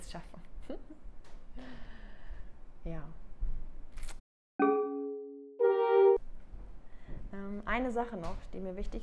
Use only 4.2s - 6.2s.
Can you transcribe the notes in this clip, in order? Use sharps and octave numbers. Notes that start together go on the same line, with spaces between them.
C#4 G#4
G4 A#4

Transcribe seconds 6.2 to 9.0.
Ähm, eine Sache noch, die mir wichtig